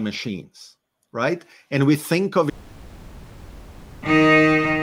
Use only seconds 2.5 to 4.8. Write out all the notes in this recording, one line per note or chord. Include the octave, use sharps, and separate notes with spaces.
D#3 D#4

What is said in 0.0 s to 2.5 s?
machines right? And we think of